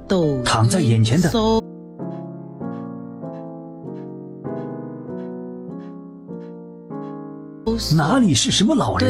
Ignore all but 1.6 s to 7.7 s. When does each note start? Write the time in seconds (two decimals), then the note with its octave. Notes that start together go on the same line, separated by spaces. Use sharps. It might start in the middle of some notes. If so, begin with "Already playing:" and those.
Already playing: F3 A#3 D#4
1.99 C#3 F3 G#3 C#4 E4
2.60 A#2 F3 A#3 C#4
3.21 E3 A3 C4 E4
3.83 C#3 F#3 A#3 D#4
4.44 C3 D#3 G#3 B3 E4
5.05 F#3 B3 E4
5.67 F3 G#3 C#4
6.28 F3 A#3 D4
6.90 D#3 G#3 C#4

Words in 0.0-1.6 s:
躺在眼前的